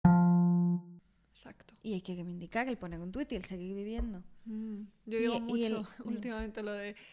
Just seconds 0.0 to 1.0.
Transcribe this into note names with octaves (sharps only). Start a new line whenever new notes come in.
F3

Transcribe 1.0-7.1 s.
Exacto. Y hay que reivindicar el poner un tuit y el seguir viviendo. Mm. Yo digo mucho últimamente lo de